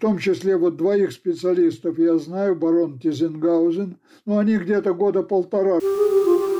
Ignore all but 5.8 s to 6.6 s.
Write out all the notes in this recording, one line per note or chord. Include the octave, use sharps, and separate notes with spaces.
G4
G#4
G4
F4
G4